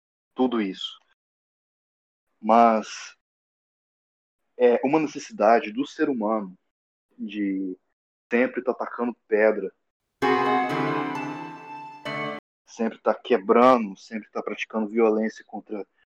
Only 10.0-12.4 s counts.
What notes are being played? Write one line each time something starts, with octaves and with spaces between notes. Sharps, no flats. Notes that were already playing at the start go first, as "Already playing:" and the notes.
B3 C4 F#4 G#4 A#4 F5
G#3 F#5
D3 E3 G3 C4
A5
D3 A3 D5